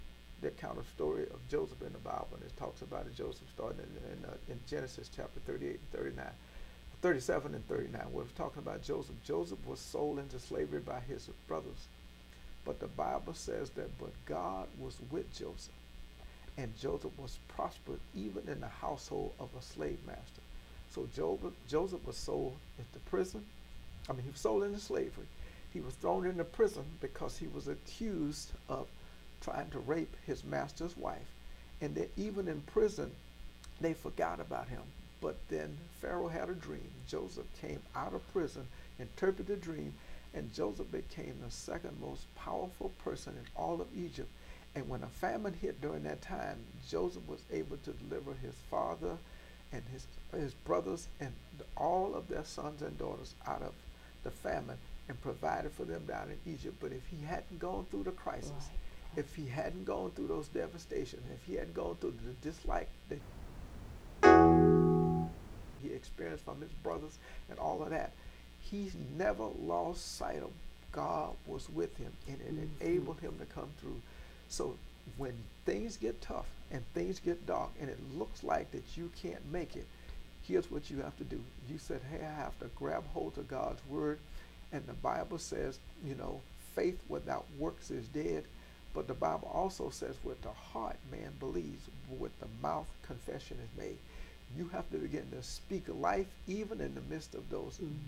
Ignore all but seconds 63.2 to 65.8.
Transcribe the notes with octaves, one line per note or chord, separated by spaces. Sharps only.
E2 F#4 G#4